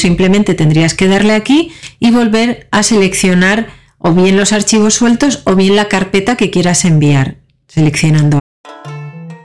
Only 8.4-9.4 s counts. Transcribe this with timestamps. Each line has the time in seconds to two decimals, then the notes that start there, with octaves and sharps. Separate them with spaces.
8.65 D3 E4
8.85 D3 F4 A4
9.12 E3
9.30 A#3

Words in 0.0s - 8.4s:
simplemente tendrías que darle aquí y volver a seleccionar o bien los archivos sueltos o bien la carpeta que quieras enviar, seleccionando